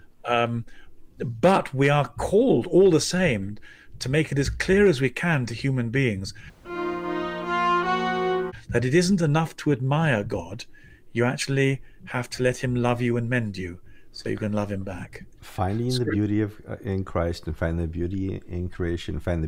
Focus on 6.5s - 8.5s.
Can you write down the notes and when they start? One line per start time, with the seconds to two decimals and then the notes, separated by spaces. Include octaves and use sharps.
6.67 F3 A#3 D#4 F4
7.05 D#4
7.46 F4
7.85 F#4